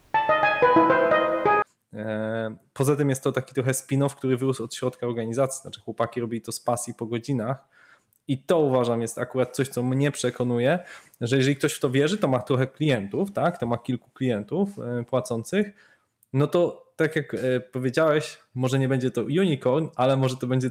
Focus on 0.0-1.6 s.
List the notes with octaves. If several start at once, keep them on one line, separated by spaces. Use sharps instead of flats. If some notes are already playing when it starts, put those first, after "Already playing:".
A5
D#5
G#5
B4
E4
C5
D#5
G#4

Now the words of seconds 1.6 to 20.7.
E, Poza tym jest to taki trochę spin-off, który wyrósł od środka organizacji, znaczy chłopaki robili to z pasji po godzinach i to uważam jest akurat coś, co mnie przekonuje, że jeżeli ktoś w to wierzy, to ma trochę klientów, tak, to ma kilku klientów płacących, no to tak jak e, powiedziałeś, może nie będzie to unicorn, ale może to będzie